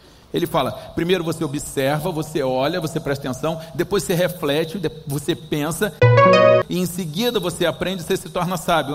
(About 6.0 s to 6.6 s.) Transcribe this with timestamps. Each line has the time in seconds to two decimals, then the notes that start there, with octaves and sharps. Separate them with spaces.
6.02 A#2 B4
6.17 C#5
6.25 F#3
6.33 D#5